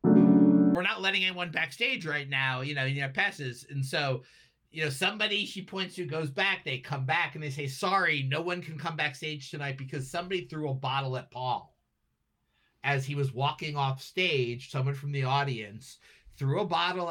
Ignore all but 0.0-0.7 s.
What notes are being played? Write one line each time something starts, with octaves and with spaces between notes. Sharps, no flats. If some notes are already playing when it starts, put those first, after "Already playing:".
C#3 F#3 A3 D4